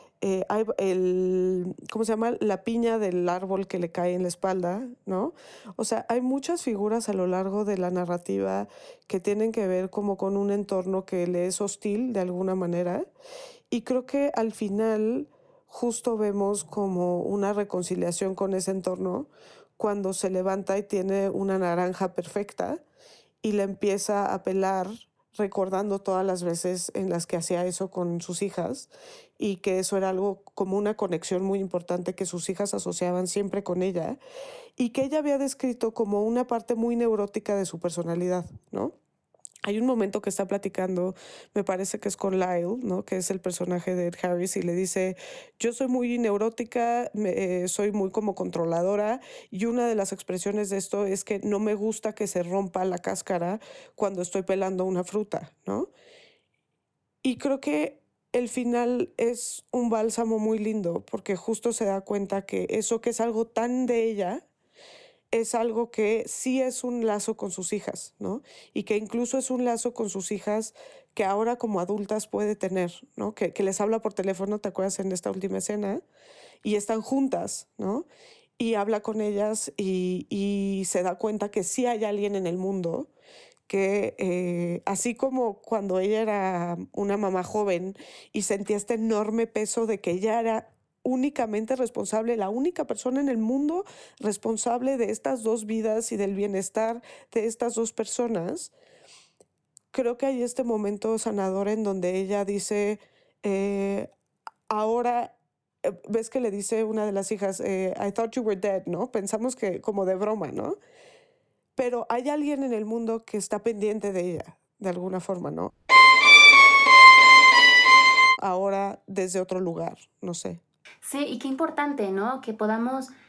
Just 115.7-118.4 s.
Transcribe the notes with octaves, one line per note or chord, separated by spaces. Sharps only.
C6
D6
C#6
C6
C6
B5
C6